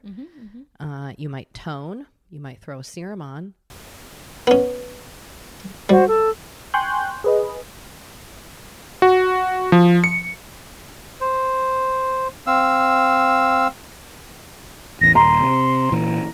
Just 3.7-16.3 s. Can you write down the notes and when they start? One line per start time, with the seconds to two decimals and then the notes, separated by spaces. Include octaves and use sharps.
4.47 B3 C#4
5.89 G3 F#4 C5
6.08 A4
6.74 G5 G#5 C6 C#6 F#6 G6
7.24 G#4 B4 D#5
9.02 F#4
9.72 F3
10.04 C#7
11.21 C5
12.47 C4 F5 E6
15.01 A1 E2 A#6
15.15 D#1 A#5 C6
15.41 C3
15.92 A#2 E3